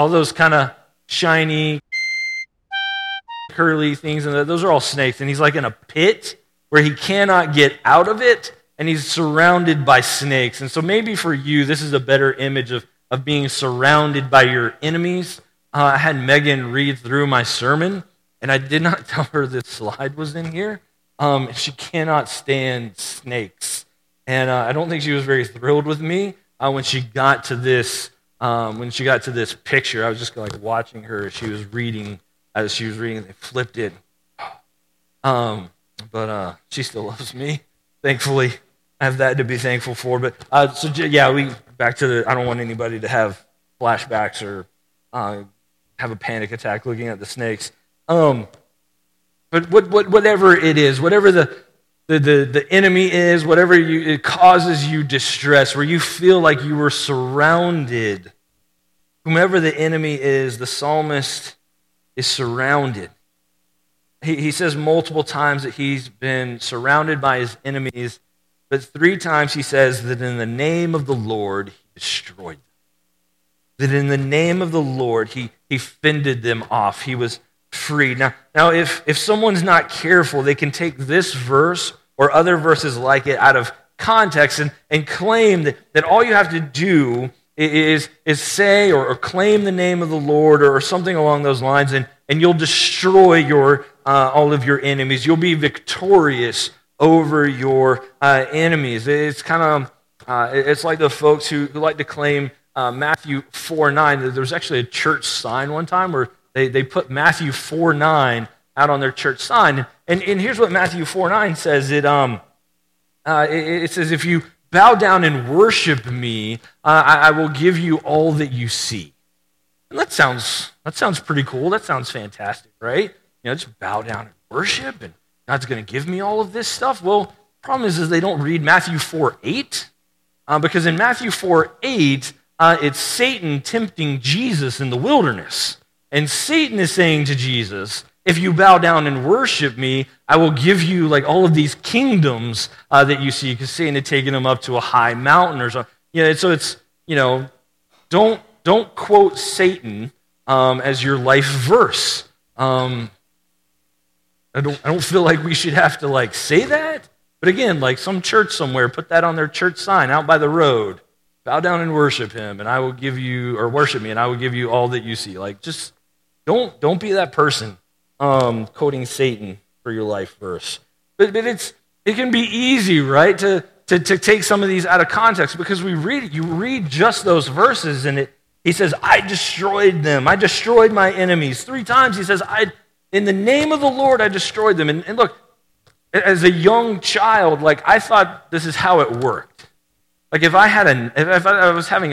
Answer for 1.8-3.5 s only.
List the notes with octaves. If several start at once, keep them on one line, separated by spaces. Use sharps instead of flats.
C7
G5
A#5